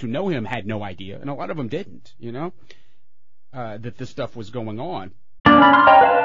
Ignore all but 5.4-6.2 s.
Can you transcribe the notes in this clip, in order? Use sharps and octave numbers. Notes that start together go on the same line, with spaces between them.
A#3 D4 D5
C#4 B5
C6 F6
C#5 D#5 G5 A#5
B4 F5 A5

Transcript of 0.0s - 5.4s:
who know him had no idea, and a lot of them didn't. You know, uh, that this stuff was going on.